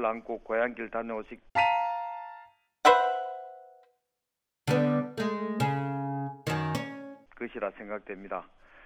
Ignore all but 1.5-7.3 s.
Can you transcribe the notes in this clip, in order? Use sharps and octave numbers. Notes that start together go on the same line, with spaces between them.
F5 A5 A#5 B6 D#7 F7
B4 C5 E5 F#5
D3 G3 B3
G#3 A3
C#3
F#2 D#3
C#4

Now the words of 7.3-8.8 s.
것이라 생각됩니다.